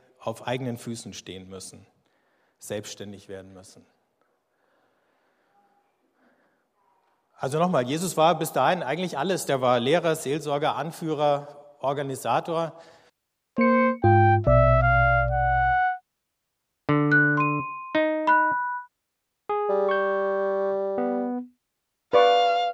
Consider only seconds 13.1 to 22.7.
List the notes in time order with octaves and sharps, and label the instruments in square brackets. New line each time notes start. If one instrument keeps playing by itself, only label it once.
[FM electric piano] A#3 C#7 [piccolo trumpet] C5
[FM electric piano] G#2 F4 [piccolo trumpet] G5
[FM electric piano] A#1 B2 D5 [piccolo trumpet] E5
[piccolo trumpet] F5
F#5
[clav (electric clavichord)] D3
[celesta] F#6
C6 D#7
[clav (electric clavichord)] D#4
[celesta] B5 F#6
[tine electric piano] G#4
[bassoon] G3
[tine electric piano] C#6 G6
B3
[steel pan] B4 D5 C#6 [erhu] F5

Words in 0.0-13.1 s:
auf eigenen Füßen stehen müssen selbstständig werden müssen. Also nochmal, Jesus war bis dahin eigentlich alles. Der war Lehrer, Seelsorger, Anführer, Organisator